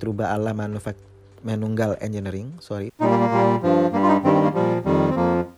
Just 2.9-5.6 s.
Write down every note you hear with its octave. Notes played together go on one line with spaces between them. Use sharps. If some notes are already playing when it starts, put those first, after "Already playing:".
A#2 G3 D#4
A#3
A#3
A#2 G3
G2 F3
G2 G3 A#3
F4
D#4
G2 D#3 G3 C4
C4
A#3
A#2 F3 G3
F2 D#3 G3
C4
F2 F3 A#3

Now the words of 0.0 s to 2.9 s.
Truba Alam Manunggal Engineering, sorry